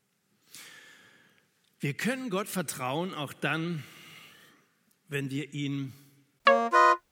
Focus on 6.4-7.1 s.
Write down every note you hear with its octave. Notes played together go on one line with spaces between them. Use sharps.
A#3 C#5
F4 B4 D#5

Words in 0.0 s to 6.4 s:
Wir können Gott vertrauen auch dann, wenn wir ihn